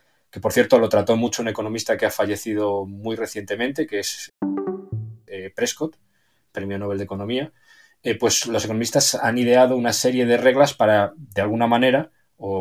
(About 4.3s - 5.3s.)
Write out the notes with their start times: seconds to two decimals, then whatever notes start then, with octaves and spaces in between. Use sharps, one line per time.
4.42 G3 D4
4.57 G4
4.67 G3 F#4
4.92 A2